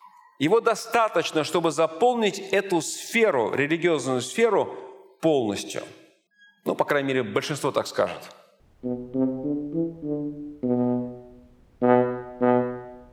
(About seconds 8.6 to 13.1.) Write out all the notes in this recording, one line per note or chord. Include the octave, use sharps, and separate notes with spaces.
B2
C3
D3
E3
D3
B2
B2
B2